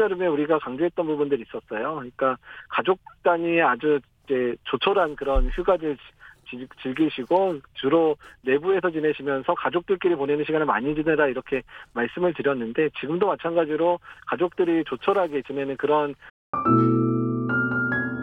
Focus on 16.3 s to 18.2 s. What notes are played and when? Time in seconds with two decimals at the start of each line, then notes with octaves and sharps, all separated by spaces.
16.53 D6
16.65 B2 A3 E4 E6
17.49 F6
17.71 F6
17.92 G#6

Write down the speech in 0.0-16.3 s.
여름에 우리가 강조했던 부분들이 있었어요. 그러니까 가족 단위의 아주 이제 조촐한 그런 휴가들 지- 즐기시고 주로 내부에서 지내시면서 가족들끼리 보내는 시간을 많이 지내라 이렇게 말씀을 드렸는데 지금도 마찬가지로 가족들이 조촐하게 지내는 그런